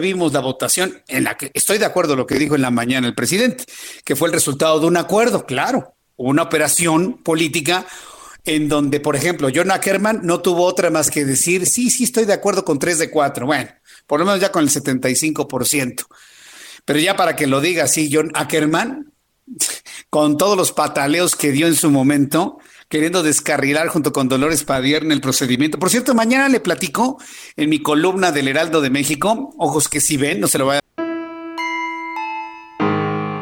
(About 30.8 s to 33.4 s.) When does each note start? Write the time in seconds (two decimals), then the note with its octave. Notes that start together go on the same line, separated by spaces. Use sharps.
30.98 E4
31.58 B5 C7
32.16 A5
32.80 G#2 D#3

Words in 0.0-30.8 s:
vimos la votación en la que estoy de acuerdo lo que dijo en la mañana el presidente, que fue el resultado de un acuerdo, claro, una operación política en donde, por ejemplo, John Ackerman no tuvo otra más que decir, sí, sí, estoy de acuerdo con tres de cuatro, bueno, por lo menos ya con el 75%. Pero ya para que lo diga así John Ackerman, con todos los pataleos que dio en su momento, queriendo descarrilar junto con Dolores Padierna el procedimiento. Por cierto, mañana le platico en mi columna del Heraldo de México, ojos que si ven, no se lo vaya